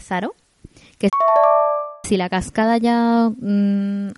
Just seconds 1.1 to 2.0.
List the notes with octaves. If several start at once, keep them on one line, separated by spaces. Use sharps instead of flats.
C#6
E5
A5
D5
D6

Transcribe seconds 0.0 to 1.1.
Ézaro, que